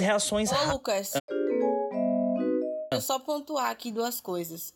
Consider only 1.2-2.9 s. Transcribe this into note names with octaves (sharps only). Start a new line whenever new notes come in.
D4 F4 G4 G#4 C5 D5
A#3 C4 A4 B4
G#4 C#5 G#5
G3 B3 C5 D#5 E5
C4 D#4 F#4 B4
D#5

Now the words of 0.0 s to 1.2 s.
reações. Ô, Lucas, ah.